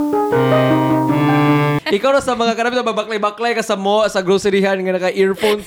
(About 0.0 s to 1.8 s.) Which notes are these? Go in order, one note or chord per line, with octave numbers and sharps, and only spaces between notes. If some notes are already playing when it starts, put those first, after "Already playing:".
Already playing: D4
G#4
C3 A#4
D#5
D#4
D#4
D3 D4
G5
D4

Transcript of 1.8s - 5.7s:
Ikaw ra sa mga kanabi to babaklay-baklay ka sa mo sa groceryhan nga naka earphones